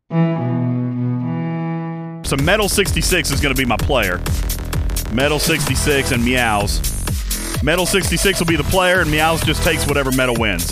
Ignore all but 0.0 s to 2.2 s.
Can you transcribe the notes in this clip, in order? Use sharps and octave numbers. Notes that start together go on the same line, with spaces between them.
E3
B2
B2
E3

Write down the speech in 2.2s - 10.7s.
So Metal 66 is going to be my player. Metal 66 and Meows. Metal 66 will be the player, and Meows just takes whatever Metal wins.